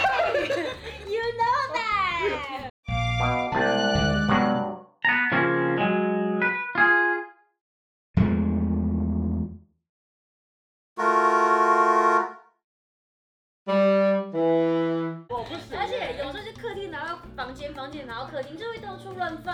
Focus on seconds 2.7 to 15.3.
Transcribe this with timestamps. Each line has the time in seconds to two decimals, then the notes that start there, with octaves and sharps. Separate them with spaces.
2.88 A#1 F5 D6
3.20 B2
3.52 C2 B2 G#3 D5 A5 F#6
3.95 D2 D3 D#3
4.29 G2 C3 F#3 B3
5.05 B3 A#5
5.32 C#3 F3 A#3 C4 C#4
5.78 F#3 G#3
6.42 B4
6.75 F4 G#4
8.17 E2 F3 G#3 A3
10.98 A3 F4 F#4 A#4
13.68 G3
14.34 E3